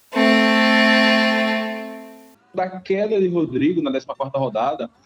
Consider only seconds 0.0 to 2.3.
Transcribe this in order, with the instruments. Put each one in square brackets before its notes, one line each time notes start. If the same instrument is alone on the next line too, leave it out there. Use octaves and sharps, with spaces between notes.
[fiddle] A3 C4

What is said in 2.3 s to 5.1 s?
da queda de Rodrigo na 14 rodada